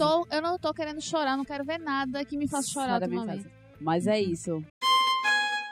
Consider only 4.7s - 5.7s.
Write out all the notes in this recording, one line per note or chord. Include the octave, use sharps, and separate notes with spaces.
C6
G#5